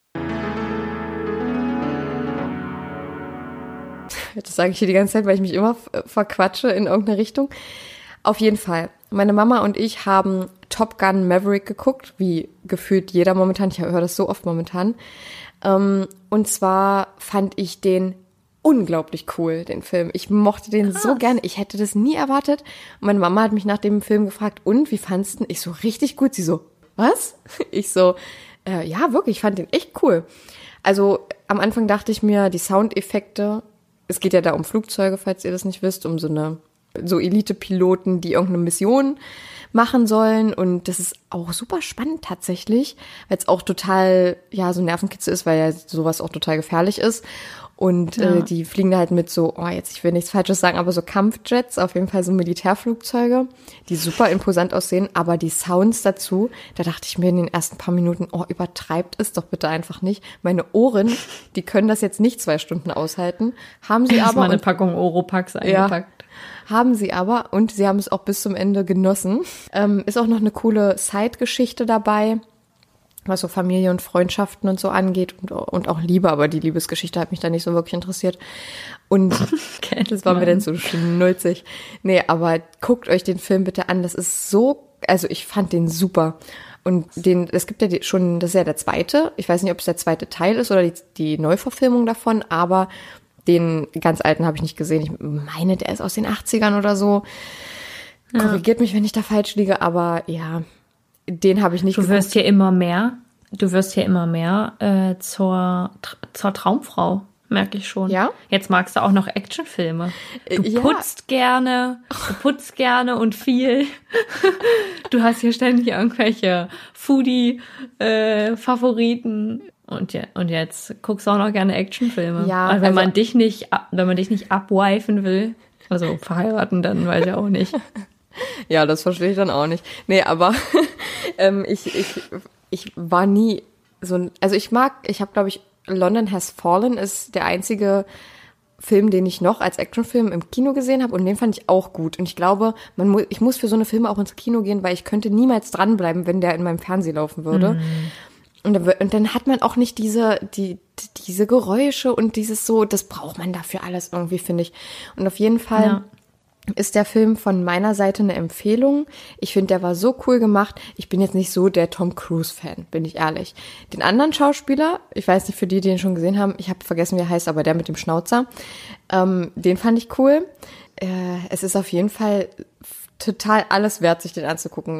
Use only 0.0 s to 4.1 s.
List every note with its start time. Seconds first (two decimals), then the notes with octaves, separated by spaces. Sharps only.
0.15 E2 C#3 E3
0.29 A3 A4
0.43 G#3 G#4
0.57 A3 A4
0.71 A3 A4
1.26 G#3 G#4
1.40 B3
1.48 C#4
1.55 B3
1.68 C#4
1.82 D3 D4
2.10 B3
2.27 C#4
2.38 F#2 D3 F#3 B3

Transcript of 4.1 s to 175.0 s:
Das sage ich hier die ganze Zeit, weil ich mich immer verquatsche in irgendeine Richtung. Auf jeden Fall. Meine Mama und ich haben Top Gun Maverick geguckt, wie gefühlt jeder momentan. Ich höre das so oft momentan. Ähm, und zwar fand ich den unglaublich cool, den Film. Ich mochte den Krass. so gerne. Ich hätte das nie erwartet. Und meine Mama hat mich nach dem Film gefragt, und wie fandst du Ich so, richtig gut. Sie so, was? Ich so, äh, ja, wirklich, ich fand den echt cool. Also am Anfang dachte ich mir, die Soundeffekte, es geht ja da um Flugzeuge, falls ihr das nicht wisst, um so eine, so Elite-Piloten, die irgendeine Mission machen sollen. Und das ist auch super spannend tatsächlich, weil es auch total, ja, so Nervenkitzel ist, weil ja sowas auch total gefährlich ist. Und äh, ja. äh, die fliegen da halt mit so, oh, jetzt, ich will nichts Falsches sagen, aber so Kampfjets, auf jeden Fall so Militärflugzeuge, die super imposant aussehen, aber die Sounds dazu, da dachte ich mir in den ersten paar Minuten, oh, übertreibt es doch bitte einfach nicht. Meine Ohren, die können das jetzt nicht zwei Stunden aushalten, haben sie aber. Mal eine Packung Oropax eingepackt. Ja, haben sie aber und sie haben es auch bis zum Ende genossen. Ähm, ist auch noch eine coole Side-Geschichte dabei, was so Familie und Freundschaften und so angeht und, und auch Liebe, aber die Liebesgeschichte hat mich da nicht so wirklich interessiert. Und okay, das war mir dann so schnulzig. Nee, aber guckt euch den Film bitte an. Das ist so, also ich fand den super. Und den, es gibt ja schon, das ist ja der zweite. Ich weiß nicht, ob es der zweite Teil ist oder die, die Neuverfilmung davon, aber den ganz alten habe ich nicht gesehen. Ich meine, der ist aus den 80ern oder so. Ja. Korrigiert mich, wenn ich da falsch liege, aber ja, den habe ich nicht Du wirst hier immer mehr, du wirst hier immer mehr äh, zur, zur Traumfrau, merke ich schon. Ja. Jetzt magst du auch noch Actionfilme. Du ja. putzt gerne, du putzt gerne und viel. du hast hier ständig irgendwelche Foodie-Favoriten. Äh, und, ja, und jetzt guckst du auch noch gerne Actionfilme. Ja, also wenn man dich nicht, wenn man dich nicht abwifen will, also verheiraten, dann weiß ich auch nicht. ja, das verstehe ich dann auch nicht. Nee, aber ähm, ich, ich, ich war nie so ein, also ich mag, ich habe glaube ich, London Has Fallen ist der einzige Film, den ich noch als Actionfilm im Kino gesehen habe und den fand ich auch gut. Und ich glaube, man mu ich muss für so eine Filme auch ins Kino gehen, weil ich könnte niemals dranbleiben, wenn der in meinem Fernsehen laufen würde. Und, und dann hat man auch nicht diese, die, diese Geräusche und dieses so, das braucht man dafür alles irgendwie, finde ich. Und auf jeden Fall ja. Ist der Film von meiner Seite eine Empfehlung. Ich finde, der war so cool gemacht. Ich bin jetzt nicht so der Tom Cruise-Fan, bin ich ehrlich. Den anderen Schauspieler, ich weiß nicht, für die, die ihn schon gesehen haben, ich habe vergessen, wie er heißt, aber der mit dem Schnauzer, ähm, den fand ich cool. Äh, es ist auf jeden Fall total alles wert, sich den anzugucken.